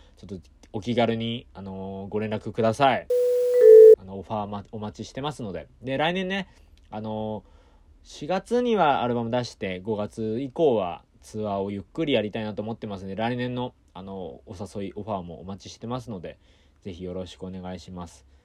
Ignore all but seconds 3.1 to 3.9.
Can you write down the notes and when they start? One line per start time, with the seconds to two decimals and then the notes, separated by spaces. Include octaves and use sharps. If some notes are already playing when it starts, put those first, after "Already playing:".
Already playing: B4
3.54 B4
3.61 A4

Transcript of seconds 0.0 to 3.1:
ちょっとお気軽に、あのー、ご連絡ください。